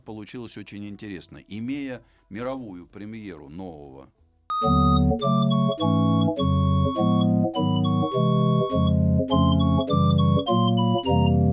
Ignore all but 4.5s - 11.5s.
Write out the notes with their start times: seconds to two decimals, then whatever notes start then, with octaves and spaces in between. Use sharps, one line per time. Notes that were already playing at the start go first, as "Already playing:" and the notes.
Already playing: D#6
4.63 D#2 D3 F#3 B3
5.21 C#3 F#3 A3 D6
5.51 C#6
5.80 G#2 E3 A3 C#4 C#6
6.38 F2 C#3 F#3 C#6
6.97 A2 F3 G#3 B3
7.55 G#2 D#3 F#3 B3 B5
7.84 C#6
8.14 C3 E3 G#3
8.72 F2 C#3 F3 G#3
9.30 F2 C#3 F3 A3 C#4 C6
9.60 C#6
9.89 F#2 C#3 E3 G3 D6
10.18 C#6
10.47 A#2 F#3 A#3 C6
10.77 B5
11.05 F2 C3 E3 G3 A#3 A#5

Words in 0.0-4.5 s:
получилось очень интересно, имея мировую премьеру нового